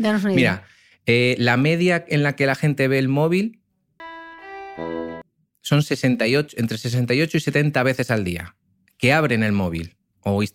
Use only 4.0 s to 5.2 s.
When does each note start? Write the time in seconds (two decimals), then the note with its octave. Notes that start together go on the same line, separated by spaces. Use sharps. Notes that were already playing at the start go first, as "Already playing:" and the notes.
Already playing: E4
4.40 G4
4.77 E2 E4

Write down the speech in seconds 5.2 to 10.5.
son 68, entre 68 y 70 veces al día que abren el móvil o,